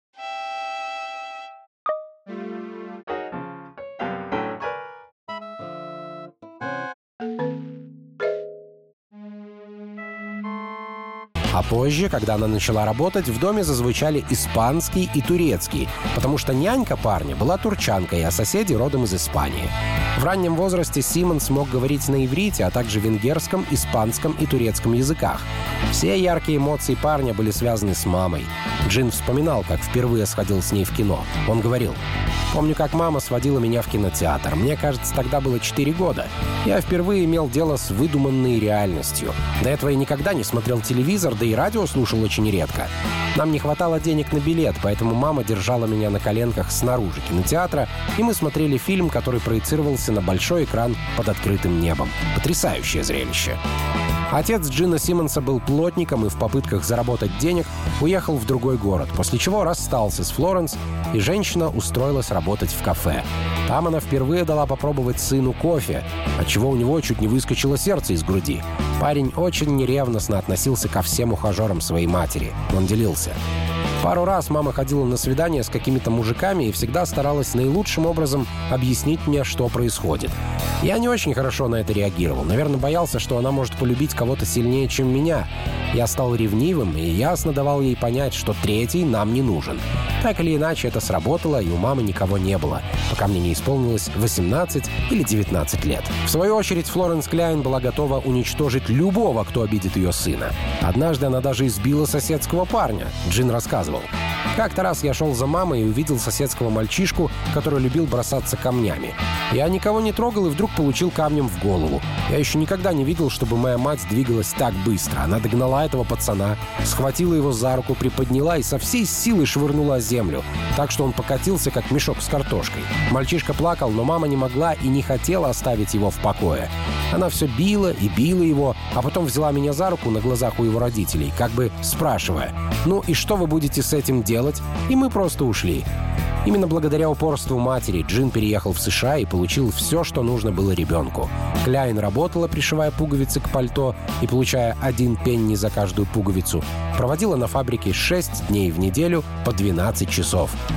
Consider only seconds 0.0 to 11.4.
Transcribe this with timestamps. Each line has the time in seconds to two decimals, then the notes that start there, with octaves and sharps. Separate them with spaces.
0.16 E5 G5
1.86 D#5 D6 D#6
2.26 G3 A3 F4
3.07 D#4 F#4 G#4 A#4 C#5 D#5
3.32 C#3 F3
3.78 C#5
3.99 F#2 C3 G3 B3 F5 G5
4.32 A1 A2 D3 F#3 C#4 G5
4.60 A#4 B4 D5 G#5 A#5 C#6
5.28 G#3 E5 B5
5.41 E5
5.59 D3 F3
6.42 E4
6.61 C3 E3 C#4 C5 F#5 G#5
7.20 A#3 A4
7.39 D#3 C4 B4
8.20 G#4 B4 C5 D#5 E5
9.10 G#3
9.97 E5
10.44 A3 C6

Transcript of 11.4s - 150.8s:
А позже, когда она начала работать, в доме зазвучали испанский и турецкий, потому что нянька парня была турчанкой, а соседи родом из Испании. В раннем возрасте Симон смог говорить на иврите, а также венгерском, испанском и турецком языках. Все яркие эмоции парня были связаны с мамой. Джин вспоминал, как впервые сходил с ней в кино. Он говорил, Помню, как мама сводила меня в кинотеатр. Мне кажется, тогда было 4 года. Я впервые имел дело с выдуманной реальностью. До этого я никогда не смотрел телевизор, да и радио слушал очень редко. Нам не хватало денег на билет, поэтому мама держала меня на коленках снаружи кинотеатра, и мы смотрели фильм, который проецировался на большой экран под открытым небом. Потрясающее зрелище. Отец Джина Симмонса был плотником и в попытках заработать денег уехал в другой город, после чего расстался с Флоренс, и женщина устроилась работать в кафе. Там она впервые дала попробовать сыну кофе, отчего у него чуть не выскочило сердце из груди. Парень очень неревностно относился ко всем ухажерам своей матери. Он делился. Пару раз мама ходила на свидания с какими-то мужиками и всегда старалась наилучшим образом объяснить мне, что происходит. Я не очень хорошо на это реагировал. Наверное, боялся, что она может полюбить кого-то сильнее, чем меня. Я стал ревнивым и ясно давал ей понять, что третий нам не нужен. Так или иначе, это сработало, и у мамы никого не было, пока мне не исполнилось 18 или 19 лет. В свою очередь, Флоренс Кляйн была готова уничтожить любого, кто обидит ее сына. Однажды она даже избила соседского парня, Джин рассказывал. Как-то раз я шел за мамой и увидел соседского мальчишку, который любил бросаться камнями. Я никого не трогал и вдруг получил камнем в голову. Я еще никогда не видел, чтобы моя мать двигалась так быстро. Она догнала этого пацана, схватила его за руку, приподняла и со всей силы швырнула землю, так что он покатился, как мешок с картошкой. Мальчишка плакал, но мама не могла и не хотела оставить его в покое. Она все била и била его, а потом взяла меня за руку на глазах у его родителей, как бы спрашивая, «Ну и что вы будете с этим делать?» И мы просто ушли. Именно благодаря упорству матери Джин переехал в США и получил все, что нужно было ребенку. Кляйн работала, пришивая пуговицы к пальто и получая один пенни за каждую пуговицу. Проводила на фабрике 6 дней в неделю по 12 часов.